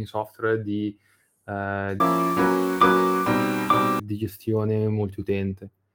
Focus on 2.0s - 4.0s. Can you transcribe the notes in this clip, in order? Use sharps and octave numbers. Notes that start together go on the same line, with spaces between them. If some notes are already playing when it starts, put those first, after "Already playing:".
Already playing: F3 A#3 C#4 E4 D6
F#3 A#3 C#4 F#4 B4
F#3 A#3 C#4 F#4 B4 D6
B2 G3 C4 D#4
B2 G3 C4 D#4 D6